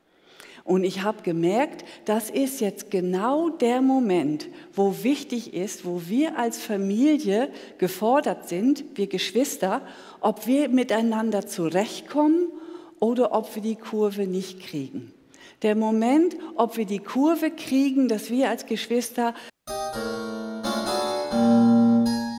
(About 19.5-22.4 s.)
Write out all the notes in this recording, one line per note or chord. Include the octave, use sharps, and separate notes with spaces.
G4 D#5
A2 A#4
G#3 A3 C#4 D4 F4
D4 F#4 G#4 A4 B4
A#2 G3
G#5 A#5